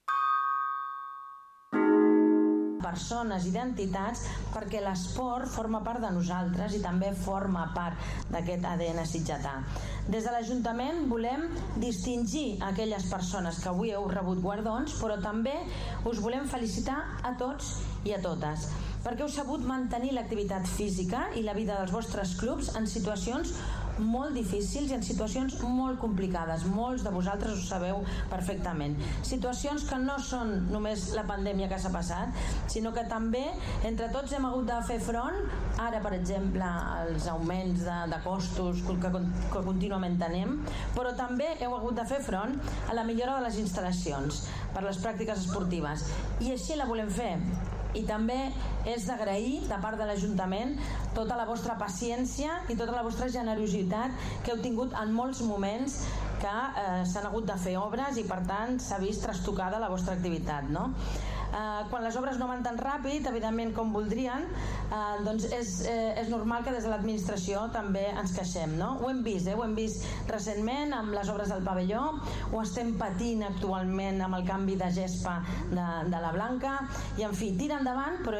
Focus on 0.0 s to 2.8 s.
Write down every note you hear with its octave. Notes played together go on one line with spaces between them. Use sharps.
C#6 D#6 G6
A3 C4 D#4 F#4 G#4